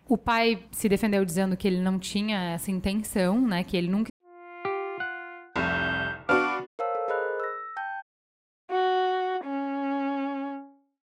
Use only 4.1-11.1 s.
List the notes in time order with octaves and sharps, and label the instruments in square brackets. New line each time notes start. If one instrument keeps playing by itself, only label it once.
[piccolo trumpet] F4
[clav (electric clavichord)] G4
F#5
[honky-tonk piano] F1 C2 [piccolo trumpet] G6
[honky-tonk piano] B3 D4 F#4 [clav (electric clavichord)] F5 A5 [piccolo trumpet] D6
[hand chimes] A#4 C5 C#5 F5 A5 E6
A4
G#4 A#4 C5 D#5 B5 F#6
E6 A#6
G5 A5 G6
[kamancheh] F#4
C#4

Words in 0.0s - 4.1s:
O pai se defendeu dizendo que ele não tinha essa intenção, né, que ele nunca